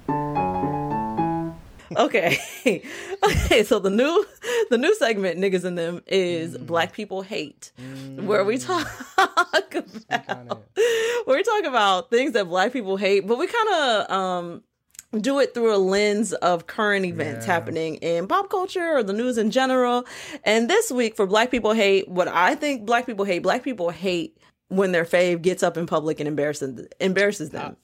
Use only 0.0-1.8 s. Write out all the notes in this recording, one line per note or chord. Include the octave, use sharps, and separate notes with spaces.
D3 A5
F#2 G#5
G#5
D3
G#5
A2 A5
E3 G#5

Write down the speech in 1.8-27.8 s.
Okay. okay, so the new the new segment, niggas and them, is Black People Hate. Where we talk about kinda- we talk about things that black people hate, but we kinda um do it through a lens of current events Yeah. happening in pop culture or the news in general. And this week for Black People Hate, what I think black people hate, black people hate when their fave gets up in public and embarrasses embarrasses them.